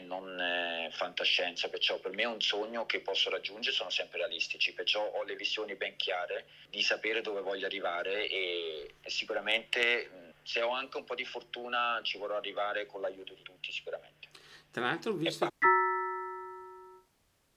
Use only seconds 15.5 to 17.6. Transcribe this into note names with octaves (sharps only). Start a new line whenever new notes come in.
F#4 A#5 E6 A6 B6